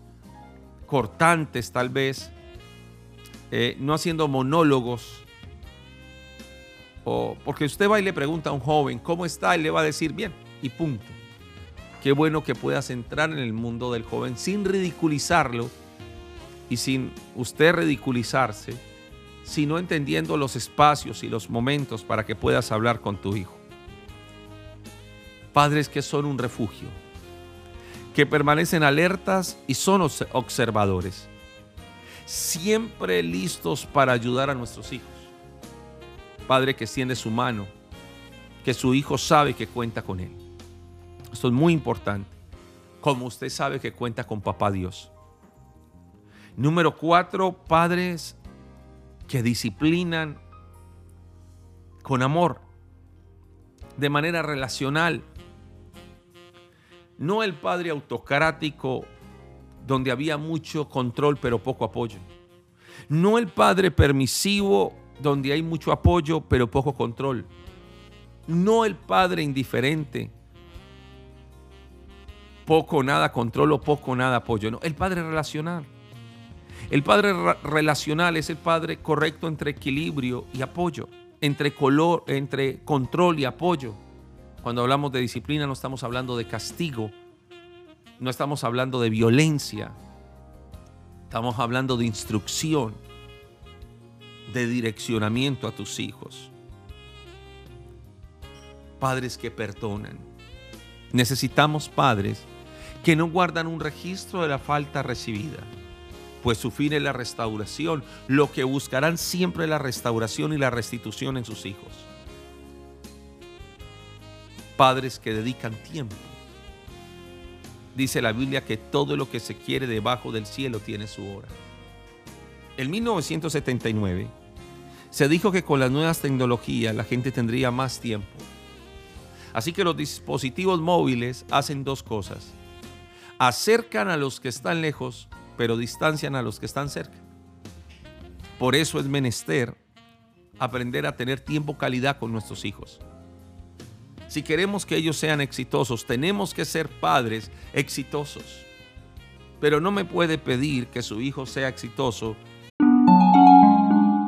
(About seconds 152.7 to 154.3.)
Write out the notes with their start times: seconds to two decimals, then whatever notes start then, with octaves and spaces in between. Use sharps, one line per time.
152.80 B3 D4
153.07 F#3 A5
153.20 G#5
153.34 C#4 F#5
153.47 G#5
153.63 G#3
153.91 D4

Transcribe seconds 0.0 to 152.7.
cortantes tal vez, eh, no haciendo monólogos, porque usted va y le pregunta a un joven, ¿cómo está? Y le va a decir, bien, y punto. Qué bueno que puedas entrar en el mundo del joven sin ridiculizarlo y sin usted ridiculizarse, sino entendiendo los espacios y los momentos para que puedas hablar con tu hijo. Padres que son un refugio, que permanecen alertas y son observadores, siempre listos para ayudar a nuestros hijos Padre que extiende su mano, que su hijo sabe que cuenta con él. Esto es muy importante. Como usted sabe que cuenta con papá Dios. Número cuatro, padres que disciplinan con amor, de manera relacional. No el padre autocrático donde había mucho control pero poco apoyo. No el padre permisivo donde hay mucho apoyo pero poco control. No el padre indiferente, poco nada control o poco nada apoyo. No, el padre relacional. El padre relacional es el padre correcto entre equilibrio y apoyo, entre, color, entre control y apoyo. Cuando hablamos de disciplina no estamos hablando de castigo, no estamos hablando de violencia, estamos hablando de instrucción, de direccionamiento a tus hijos. Padres que perdonan. Necesitamos padres que no guardan un registro de la falta recibida, pues su fin es la restauración, lo que buscarán siempre la restauración y la restitución en sus hijos. Padres que dedican tiempo. Dice la Biblia que todo lo que se quiere debajo del cielo tiene su hora. En 1979 se dijo que con las nuevas tecnologías la gente tendría más tiempo. Así que los dispositivos móviles hacen dos cosas acercan a los que están lejos, pero distancian a los que están cerca. Por eso es menester aprender a tener tiempo calidad con nuestros hijos. Si queremos que ellos sean exitosos, tenemos que ser padres exitosos. Pero no me puede pedir que su hijo sea exitoso